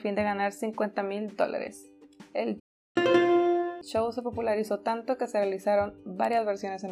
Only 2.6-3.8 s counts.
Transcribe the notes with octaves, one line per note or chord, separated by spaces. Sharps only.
F4
C5
F4